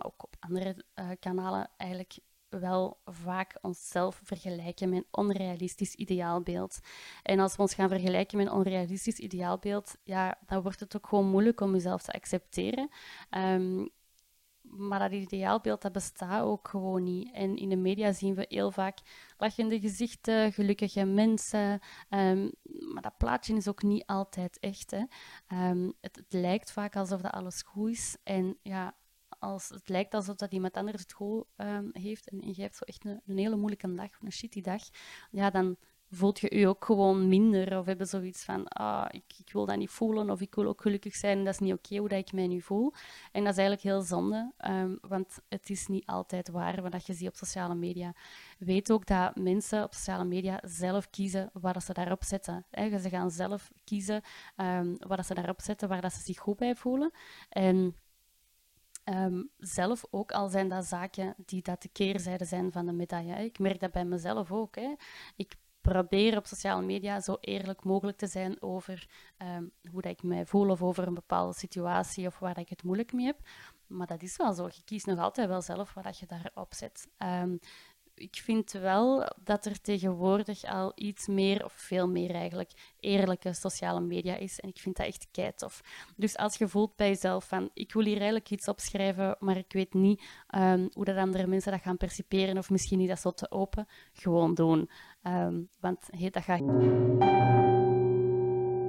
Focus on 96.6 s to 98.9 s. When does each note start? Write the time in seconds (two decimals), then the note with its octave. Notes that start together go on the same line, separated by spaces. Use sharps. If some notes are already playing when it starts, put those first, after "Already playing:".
Already playing: C#3
96.68 B2
96.86 B2
97.03 B2
97.21 G3 G5
97.40 B2
97.57 B2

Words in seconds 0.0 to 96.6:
ook op andere uh, kanalen eigenlijk wel vaak onszelf vergelijken met een onrealistisch ideaalbeeld. En als we ons gaan vergelijken met een onrealistisch ideaalbeeld, ja, dan wordt het ook gewoon moeilijk om jezelf te accepteren. Um, maar dat ideaalbeeld dat bestaat ook gewoon niet. En in de media zien we heel vaak lachende gezichten, gelukkige mensen. Um, maar dat plaatje is ook niet altijd echt. Hè. Um, het, lijkt vaak alsof dat alles goed is. En ja, als het lijkt alsof dat iemand anders het goed um, heeft en, en je hebt zo echt een, een hele moeilijke dag, een shitty dag, ja, dan voelt je je ook gewoon minder of hebben zoiets van, ah, ik, ik wil dat niet voelen of ik wil ook gelukkig zijn en dat is niet oké hoe dat ik mij nu voel. En dat is eigenlijk heel zonde, um, want het is niet altijd waar wat je ziet op sociale media. Weet ook dat mensen op sociale media zelf kiezen wat ze daarop zetten. Hè. Ze gaan zelf kiezen um, wat ze daarop zetten, waar dat ze zich goed bij voelen. En Um, zelf ook, al zijn dat zaken die dat de keerzijde zijn van de medaille. Ik merk dat bij mezelf ook. Hè. Ik probeer op sociale media zo eerlijk mogelijk te zijn over um, hoe dat ik mij voel of over een bepaalde situatie of waar ik het moeilijk mee heb. Maar dat is wel zo. Je kiest nog altijd wel zelf wat je daarop zet. Um, ik vind wel dat er tegenwoordig al iets meer, of veel meer eigenlijk, eerlijke sociale media is. En ik vind dat echt keitof. Dus als je voelt bij jezelf van, ik wil hier eigenlijk iets opschrijven, maar ik weet niet um, hoe dat andere mensen dat gaan perciperen, of misschien niet dat zo te open, gewoon doen. Um, want dat gaat